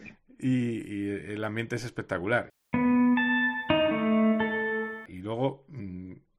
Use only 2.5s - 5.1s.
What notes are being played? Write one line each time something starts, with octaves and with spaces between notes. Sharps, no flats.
B3
A5
D#4
A3
A4